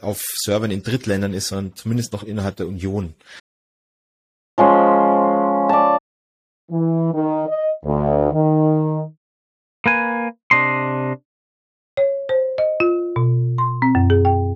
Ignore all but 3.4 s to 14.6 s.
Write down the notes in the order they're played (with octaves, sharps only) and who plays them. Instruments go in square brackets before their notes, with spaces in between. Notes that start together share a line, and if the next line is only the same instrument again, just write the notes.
[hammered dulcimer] F3 G#3 C#4 C5
D5 A5
[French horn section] E3
D#3
D#5
D2
D#3
[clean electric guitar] A#3 B4 G#5
C3 D4 D#5 C6
[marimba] C#5
C5
D#5
F4
B2
C6
C4
F#2
G#4
G5